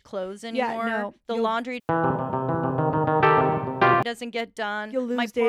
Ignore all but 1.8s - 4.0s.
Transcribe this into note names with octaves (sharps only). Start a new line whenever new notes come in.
E3
C3
C3
C3
E3
C3
D#3
D#3
D#3
D#3 G4 A4
C3
C3
C3
B2 F4 G4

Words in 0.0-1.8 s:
clothes anymore. Yeah, no. the You'll- laundry